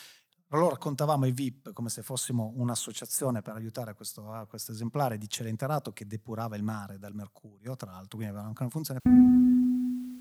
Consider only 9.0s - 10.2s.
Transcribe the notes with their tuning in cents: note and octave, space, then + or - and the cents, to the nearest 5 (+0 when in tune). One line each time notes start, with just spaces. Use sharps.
B3 +25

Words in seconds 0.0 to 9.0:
Allora raccontavamo ai VIP come se fossimo un'associazione per aiutare questo, a questo esemplare di celenterato che depurava il mare dal mercurio, tra l'altro, quindi aveva anche una funzione.